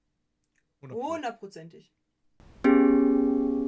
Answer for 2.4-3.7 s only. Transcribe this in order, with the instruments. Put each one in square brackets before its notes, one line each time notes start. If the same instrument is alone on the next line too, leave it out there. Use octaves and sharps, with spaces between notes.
[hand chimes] B3 C#4 G4 G#4